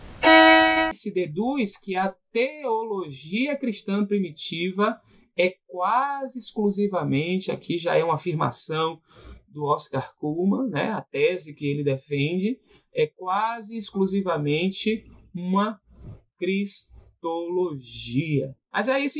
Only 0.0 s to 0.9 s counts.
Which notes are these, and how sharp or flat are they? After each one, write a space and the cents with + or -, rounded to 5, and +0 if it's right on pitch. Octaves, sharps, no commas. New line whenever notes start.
E4 -45 F#5 +20